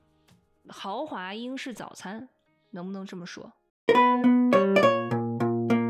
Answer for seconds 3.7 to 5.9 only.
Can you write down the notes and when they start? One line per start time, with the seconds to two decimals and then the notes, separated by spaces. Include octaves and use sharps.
3.89 A#4
3.94 B3 B4
4.24 B3
4.53 G3 C#5
4.76 D5
4.82 A#2 C#5
5.11 A#2
5.40 A#2
5.70 A#3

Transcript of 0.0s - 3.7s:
豪华英式早餐，能不能这么说？